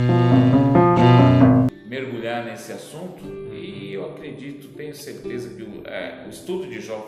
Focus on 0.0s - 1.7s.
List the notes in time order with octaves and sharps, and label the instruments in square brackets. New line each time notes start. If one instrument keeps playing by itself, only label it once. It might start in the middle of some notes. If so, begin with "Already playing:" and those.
Already playing: [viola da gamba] B2
[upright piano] F3
G#1
C#3
F3
[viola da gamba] B2 [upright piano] F3
[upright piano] F#2
G#1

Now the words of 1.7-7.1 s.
mergulhar nesse assunto e eu acredito, tenho certeza que o, é, o estudo de Jó